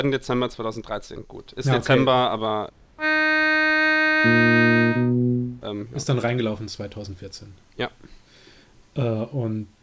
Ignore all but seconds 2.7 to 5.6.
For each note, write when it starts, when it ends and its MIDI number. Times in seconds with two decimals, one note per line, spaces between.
3.01 5.16 63
4.24 4.90 46
4.95 5.56 47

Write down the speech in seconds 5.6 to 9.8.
Ähm, ist dann reingelaufen 2014. Ja. Äh, und